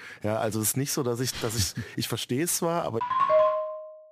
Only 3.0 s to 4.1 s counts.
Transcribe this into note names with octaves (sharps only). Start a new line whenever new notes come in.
B5
C6
C#6
D#5
C6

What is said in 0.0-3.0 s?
Ja, also es ist nicht so, dass ich, dass ich, ich verstehe es zwar, aber